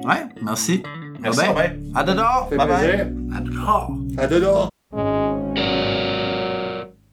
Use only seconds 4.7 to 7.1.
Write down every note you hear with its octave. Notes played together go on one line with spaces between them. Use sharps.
G#1 G#2 G#3 C#4
F#3 F#4 A#4 D5